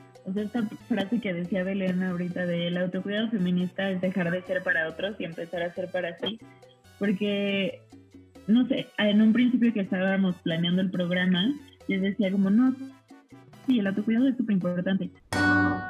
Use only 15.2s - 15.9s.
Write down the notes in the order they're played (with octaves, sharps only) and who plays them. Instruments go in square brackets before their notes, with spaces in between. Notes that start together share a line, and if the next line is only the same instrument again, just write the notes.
[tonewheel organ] G2 F#3 B3 D4 [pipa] F#4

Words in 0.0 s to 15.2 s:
O sea, esta frase que decía Belén ahorita de el autocuidado feminista es dejar de ser para otros y empezar a ser para sí. Porque no sé, en un principio que estábamos planeando el programa, les decía como, no, sí, el autocuidado es súper importante.